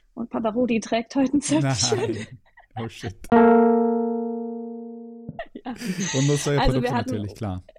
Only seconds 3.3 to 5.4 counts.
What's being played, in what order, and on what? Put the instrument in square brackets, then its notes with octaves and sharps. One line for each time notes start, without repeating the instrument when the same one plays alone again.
[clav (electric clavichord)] A#3 A4